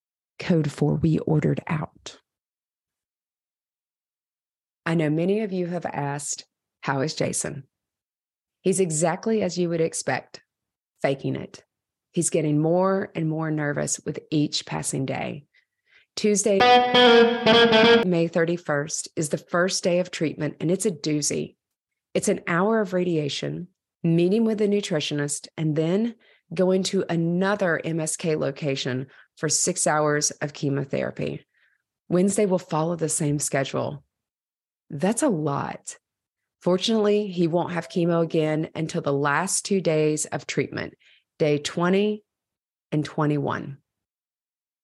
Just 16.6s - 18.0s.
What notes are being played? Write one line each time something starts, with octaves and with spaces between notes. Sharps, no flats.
B3
B3
A#3
A3
A#3
A3
A#3